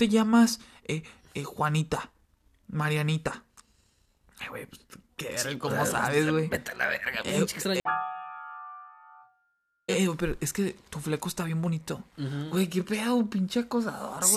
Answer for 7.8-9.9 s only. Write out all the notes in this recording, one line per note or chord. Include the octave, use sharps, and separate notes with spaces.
F#5 A5 D6 D#6 F6 G#6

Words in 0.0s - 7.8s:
te llamas eh, eh, Juanita, Marianita. Ay, güey, pues, ¿qué sí, ¿Cómo pues, sabes, güey? Vete a la verga, eh, extraño.